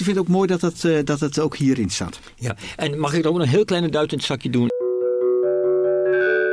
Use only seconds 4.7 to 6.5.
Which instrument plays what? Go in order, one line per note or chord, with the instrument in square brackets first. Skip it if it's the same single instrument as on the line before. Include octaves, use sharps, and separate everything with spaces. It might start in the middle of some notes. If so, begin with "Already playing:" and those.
Already playing: [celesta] B4
F#4
B4
F#4
D5
F#4
D5
F#4 G#6
G6
F#6
A4 G6